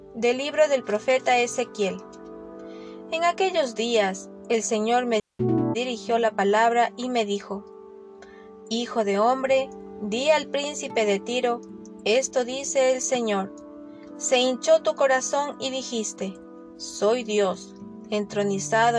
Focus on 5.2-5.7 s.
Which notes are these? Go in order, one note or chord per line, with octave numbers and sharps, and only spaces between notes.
B2 A3 F#4
E4
D4